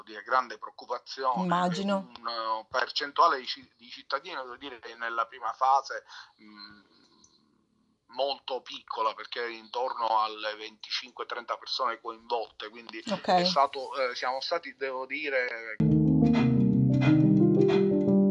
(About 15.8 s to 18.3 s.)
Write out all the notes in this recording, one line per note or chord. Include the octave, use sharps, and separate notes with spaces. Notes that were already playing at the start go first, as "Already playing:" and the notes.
Already playing: D#2 A3
D#3
C4
A#3
C3
G3
C3
D4
D#3
G3
F4
G4
G3
D4
G3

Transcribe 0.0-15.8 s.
dire, grande preoccupazione. Immagino. Un uh, percentuale di, di, cittadini, devo dire, nella prima fase. Mh, molto piccola perché intorno alle 25-30 persone coinvolte, quindi okay. stato, eh, siamo stati, devo dire,